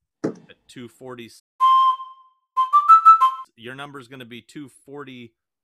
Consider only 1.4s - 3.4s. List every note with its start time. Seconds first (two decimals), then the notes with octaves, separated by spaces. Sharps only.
1.61 C6
2.57 C6
2.73 D6
2.89 E6
3.05 E6
3.21 C6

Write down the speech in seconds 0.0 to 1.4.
at two forty.